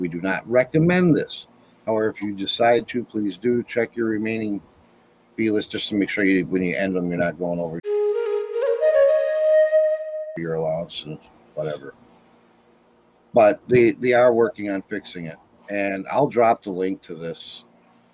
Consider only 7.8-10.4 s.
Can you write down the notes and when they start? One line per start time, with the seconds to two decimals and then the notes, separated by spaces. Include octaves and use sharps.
7.85 G#4
8.14 A#4
8.26 G#4
8.54 A#4
8.62 C#5
8.67 A#4
8.81 D#5
8.94 C#5
9.08 D#5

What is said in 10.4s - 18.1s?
your allowance and whatever. But they, they are working on fixing it. And I'll drop the link to this